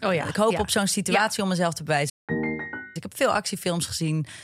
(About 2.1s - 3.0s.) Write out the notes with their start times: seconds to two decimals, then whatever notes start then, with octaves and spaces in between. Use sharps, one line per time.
2.29 D#2 D#3 A#3 A#6
2.43 C7
2.59 A#6
2.73 F#6